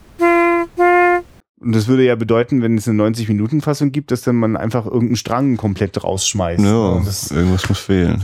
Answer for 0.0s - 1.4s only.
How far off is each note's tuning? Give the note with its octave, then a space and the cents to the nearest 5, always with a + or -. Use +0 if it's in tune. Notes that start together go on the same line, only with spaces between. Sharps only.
F4 -35
F4 +20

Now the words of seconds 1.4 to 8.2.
und das würde ja bedeuten, wenn es eine 90-Minuten-Fassung gibt, dass dann man einfach irgendeinen Strang komplett rausschmeißt. Ja, Das, irgendwas muss fehlen.